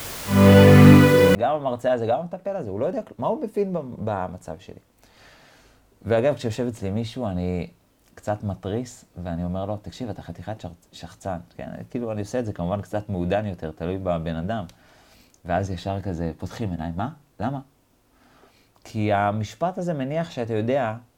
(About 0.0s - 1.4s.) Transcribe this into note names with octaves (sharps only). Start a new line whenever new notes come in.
G2 D3 G3 B3 B4
B4
F#2